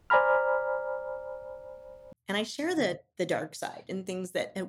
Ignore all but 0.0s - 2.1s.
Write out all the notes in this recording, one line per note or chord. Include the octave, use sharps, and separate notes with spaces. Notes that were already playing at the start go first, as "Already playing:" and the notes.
C5 D5 G#5 A#5 B5 F6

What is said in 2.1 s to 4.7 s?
and I share the the dark side and things that